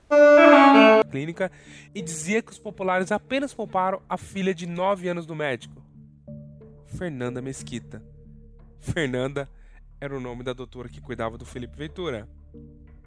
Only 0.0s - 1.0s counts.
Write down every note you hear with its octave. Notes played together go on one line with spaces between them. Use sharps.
D4
E4
D4
C#4
A3